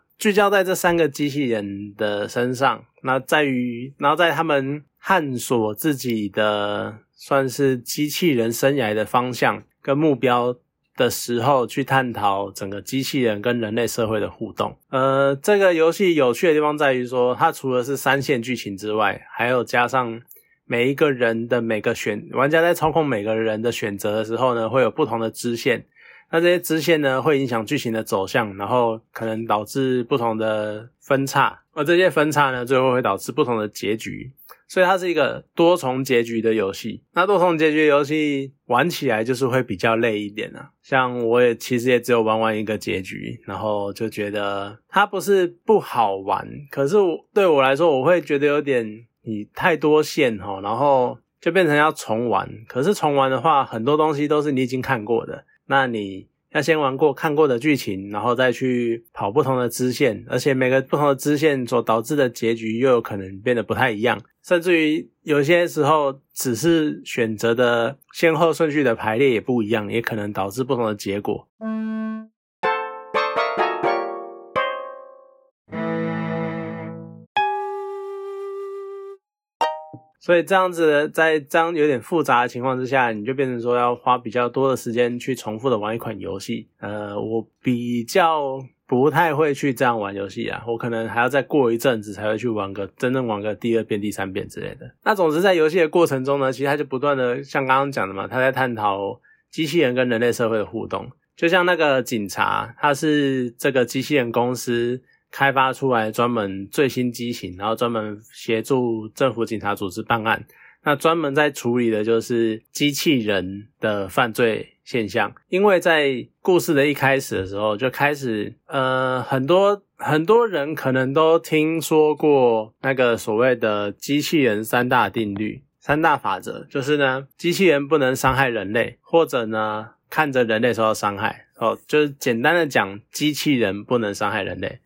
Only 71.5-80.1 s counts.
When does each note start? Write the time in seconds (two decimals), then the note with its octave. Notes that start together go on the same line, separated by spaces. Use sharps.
71.61 A3
72.63 A4 C5 F#5 A5
73.14 A4 C5 D5 A5 C#6 D#6
73.36 A#4 D5 E5 F5 C#6 D#6
73.57 F4 F#4 A4 D#5 G#5 A#5
73.83 F4 G4 A#4 C#5 D5 C#6
74.56 C5 C#5 D#5
75.69 A2 E3
77.37 G4 G#5
79.61 D#5 G5 A#5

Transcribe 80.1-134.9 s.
所以这样子在这样有点复杂的情况之下，你就变成说要花比较多的时间去重复的玩一款游戏。呃，我比较。不太会去这样玩游戏啊，我可能还要再过一阵子才会去玩个真正玩个第二遍、第三遍之类的。那总之在游戏的过程中呢，其实他就不断的像刚刚讲的嘛，他在探讨机器人跟人类社会的互动。就像那个警察，他是这个机器人公司开发出来专门最新机型，然后专门协助政府警察组织办案。那专门在处理的就是机器人的犯罪现象，因为在故事的一开始的时候就开始，呃，很多很多人可能都听说过那个所谓的机器人三大定律、三大法则，就是呢，机器人不能伤害人类，或者呢，看着人类受到伤害，哦，就是简单的讲，机器人不能伤害人类。